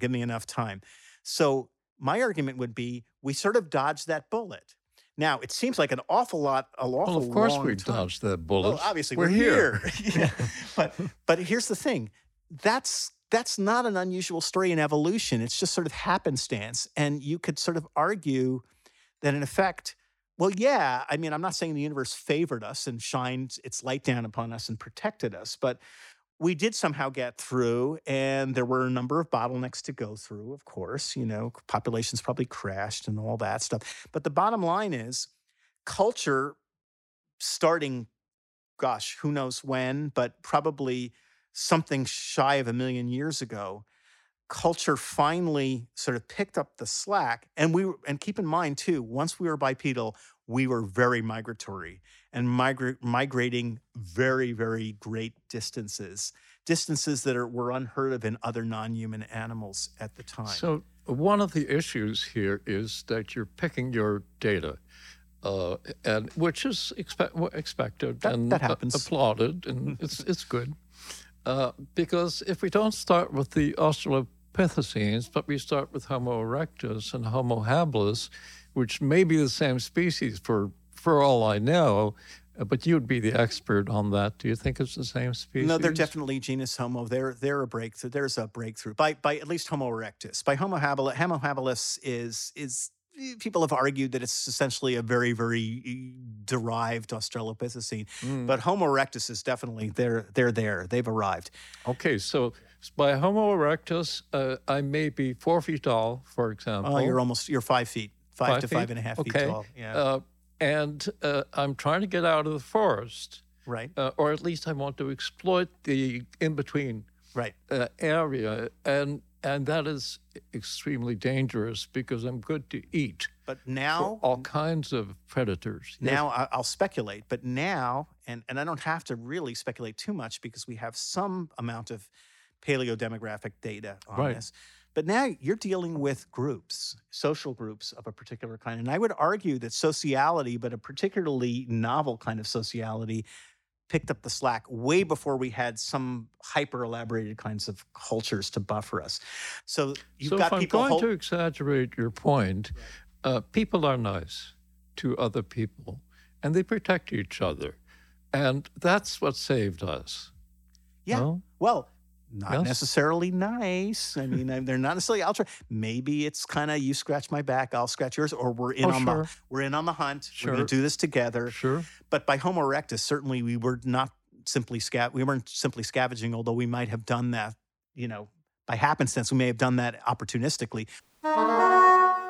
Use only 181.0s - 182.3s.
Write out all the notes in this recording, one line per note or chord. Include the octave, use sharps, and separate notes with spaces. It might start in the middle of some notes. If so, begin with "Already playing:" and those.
D#4
A3
A#3
F#4
F#4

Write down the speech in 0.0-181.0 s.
Give me enough time. So, my argument would be we sort of dodged that bullet. Now, it seems like an awful lot, a awful Well, of course we time. dodged that bullet. Well, obviously, we're, we're, here. here. Yeah. But but here's the thing. That's that's not an unusual story in evolution. It's just sort of happenstance. And you could sort of argue that in effect, well, yeah, I mean, I'm not saying the universe favored us and shined its light down upon us and protected us, but we did somehow get through, and there were a number of bottlenecks to go through, of course. You know, populations probably crashed and all that stuff. But the bottom line is culture starting, gosh, who knows when, but probably something shy of a million years ago, culture finally sort of picked up the slack. And we and keep in mind too, once we were bipedal, we were very migratory and migra- migrating very, very great distances, distances that are, were unheard of in other non-human animals at the time. So one of the issues here is that you're picking your data, uh, and which is expe- expected That- and that happens. applauded, and it's it's good. Uh, because if we don't start with the Australopithecines, but we start with Homo erectus and Homo habilis, which may be the same species for for all I know, uh, but you'd be the expert on that. Do you think it's the same species? No, they're definitely genus Homo. They're they're a breakthrough. There's a breakthrough by by at least Homo erectus. By Homo habilis, Homo habilis is is people have argued that it's essentially a very very derived Australopithecine. Mm. But Homo erectus is definitely they're they're there. They've arrived. Okay, so by Homo erectus, uh, I may be four feet tall, for example. Oh, you're almost you're five feet, five, Five to feet? five and a half feet Okay. tall. Yeah, Uh, and uh, I'm trying to get out of the forest, right, uh, or at least I want to exploit the in between right. uh, area, and and that is extremely dangerous because I'm good to eat But now all kinds of predators. Now I- I'll speculate, but now, and, and I don't have to really speculate too much because we have some amount of paleodemographic data on Right. this. But now you're dealing with groups, social groups of a particular kind. And I would argue that sociality, but a particularly novel kind of sociality, picked up the slack way before we had some hyper elaborated kinds of cultures to buffer us. So you've so got if I'm going to exaggerate your point, uh, people are nice to other people, and they protect each other, and that's what saved us. Yeah. No? Well, not Yes? necessarily nice. I mean, they're not necessarily ultra. Maybe it's kind of you scratch my back, I'll scratch yours, or we're in Oh, on sure. the we're in on the hunt. We're going to do this together. Sure. But by Homo erectus, certainly we were not simply scav we weren't simply scavenging, although we might have done that, you know, by happenstance. We may have done that opportunistically.